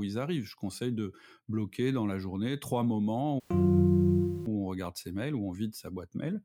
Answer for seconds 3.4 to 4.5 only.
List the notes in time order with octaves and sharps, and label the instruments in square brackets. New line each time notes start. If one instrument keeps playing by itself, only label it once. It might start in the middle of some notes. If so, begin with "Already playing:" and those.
[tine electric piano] F#2 D#3 F#3 F4